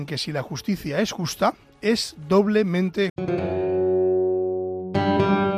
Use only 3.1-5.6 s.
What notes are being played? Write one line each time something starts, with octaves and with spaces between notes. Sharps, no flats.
F#3
F3
F#2 F#3
G2 G3
G2 G3